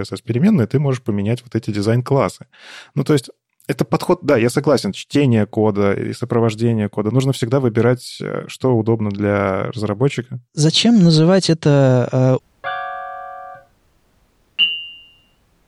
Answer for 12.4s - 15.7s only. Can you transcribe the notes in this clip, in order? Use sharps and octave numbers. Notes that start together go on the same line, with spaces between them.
C#5 F5 F#5 D6 F#6 G6
F7 F#7